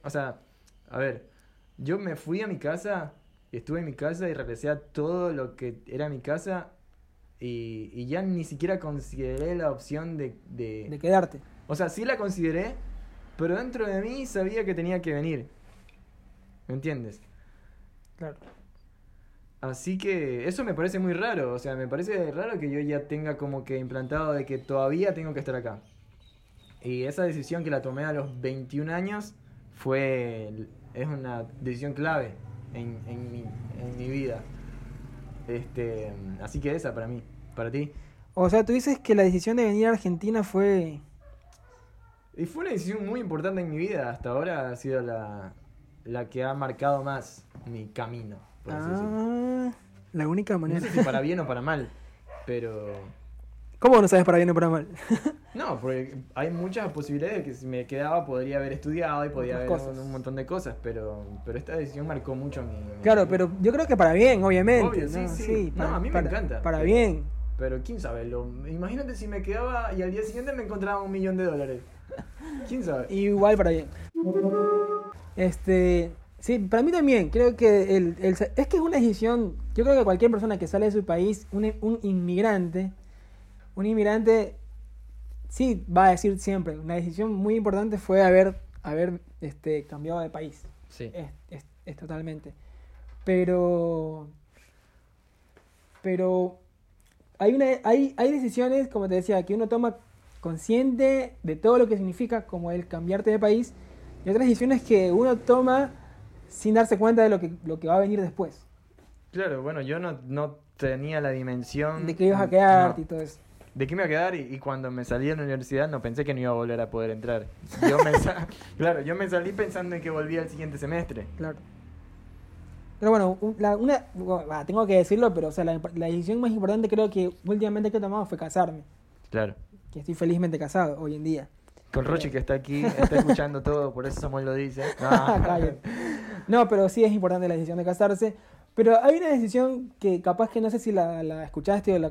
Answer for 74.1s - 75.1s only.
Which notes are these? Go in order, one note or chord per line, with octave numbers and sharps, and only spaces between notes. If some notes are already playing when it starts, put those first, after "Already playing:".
E4
F#3
G4
G3
G#4